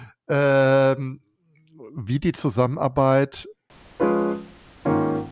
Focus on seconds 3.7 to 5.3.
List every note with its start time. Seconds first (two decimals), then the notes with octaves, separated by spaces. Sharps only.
4.00 F3 G#3 C#4 F4 B4
4.85 G#2 D#3 A#3 C#4 F4